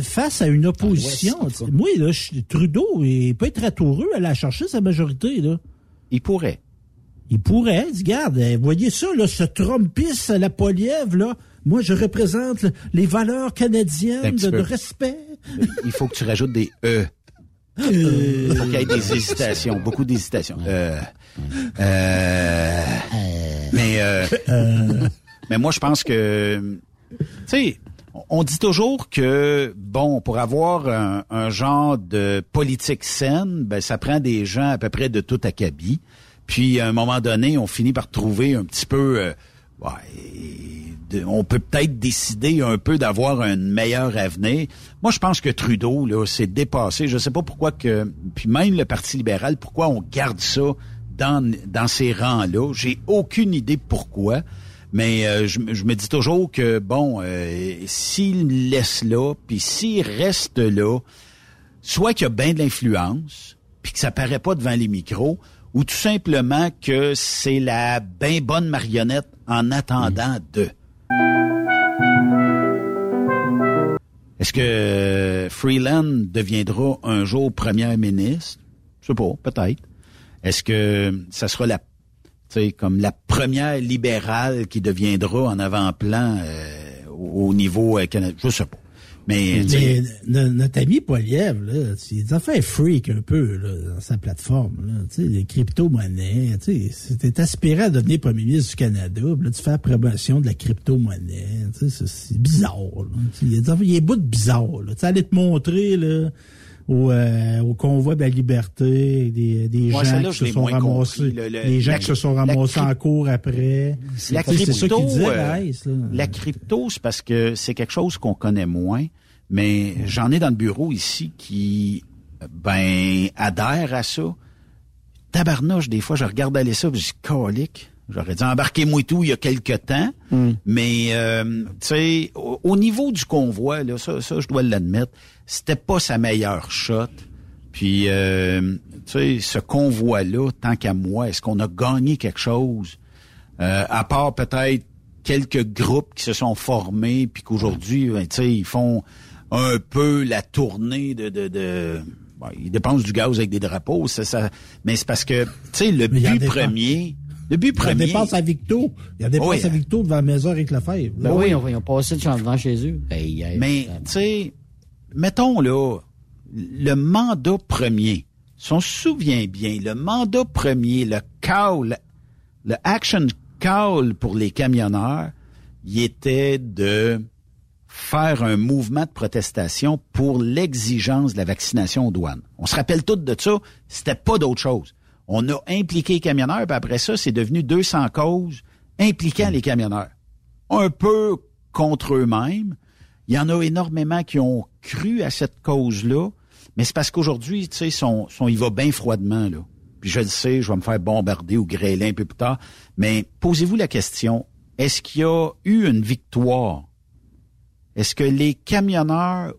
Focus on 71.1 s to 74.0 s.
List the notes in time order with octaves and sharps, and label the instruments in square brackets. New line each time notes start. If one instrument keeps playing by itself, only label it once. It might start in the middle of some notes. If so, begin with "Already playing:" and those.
Already playing: [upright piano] B2 [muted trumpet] G5
[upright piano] E4
E4
E4
[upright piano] E4 [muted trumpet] F#5
[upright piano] E4
[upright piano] B2 [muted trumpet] F#5
[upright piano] B2
[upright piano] B3 [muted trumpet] E5
[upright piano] E4
G3
G3
G3
B3
[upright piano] B2 [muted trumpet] C5
[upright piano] B2
[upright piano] G3 [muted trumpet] E5
[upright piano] D#3